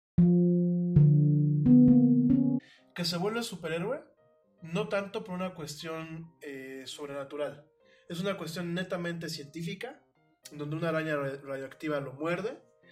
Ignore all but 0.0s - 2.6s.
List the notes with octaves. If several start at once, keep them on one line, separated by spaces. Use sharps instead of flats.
F3
D3
B3
A#3
C#4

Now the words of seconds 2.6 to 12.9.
que se vuelve superhéroe, no tanto por una cuestión eh, sobrenatural. Es una cuestión netamente científica, en donde una araña ra- radioactiva lo muerde,